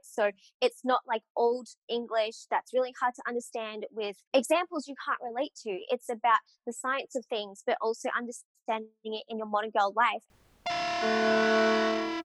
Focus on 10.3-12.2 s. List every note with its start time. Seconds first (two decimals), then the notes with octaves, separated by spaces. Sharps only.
10.66 E4 F5
11.01 A3 F#4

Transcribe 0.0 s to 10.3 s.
So it's not like old English that's really hard to understand with examples you can't relate to. It's about the science of things, but also understanding it in your modern girl life